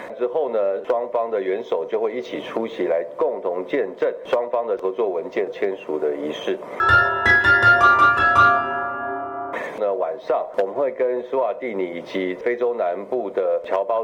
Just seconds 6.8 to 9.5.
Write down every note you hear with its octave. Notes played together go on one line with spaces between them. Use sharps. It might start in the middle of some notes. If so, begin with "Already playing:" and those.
Already playing: E6 G#6
F6 A6
G#6 B6
F6 A6
F6 A6
D6 F6
D6 F6
E6 G#6
D6 F6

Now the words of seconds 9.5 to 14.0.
那晚上我们会跟斯瓦蒂尼以及非洲南部部的侨胞。